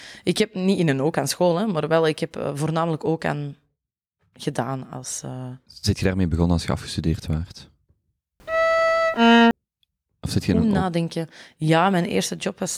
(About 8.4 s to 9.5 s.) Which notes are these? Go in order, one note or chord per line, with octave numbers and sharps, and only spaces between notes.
E5
A#3